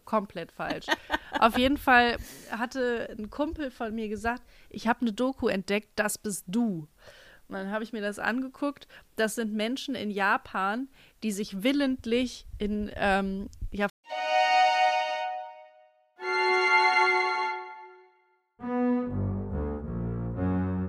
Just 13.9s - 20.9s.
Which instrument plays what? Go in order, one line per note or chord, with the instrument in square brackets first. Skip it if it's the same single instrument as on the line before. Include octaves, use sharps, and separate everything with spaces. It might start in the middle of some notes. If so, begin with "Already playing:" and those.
[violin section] D#5 F#5 A#5
F#4 A5 C#6 F6 C7
[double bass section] B3
G1
D2
A#1
F#2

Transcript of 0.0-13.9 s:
Komplett falsch. Auf jeden Fall hatte ein Kumpel von mir gesagt, ich habe eine Doku entdeckt, das bist du. Und dann habe ich mir das angeguckt. Das sind Menschen in Japan, die sich willentlich in, ähm, ja,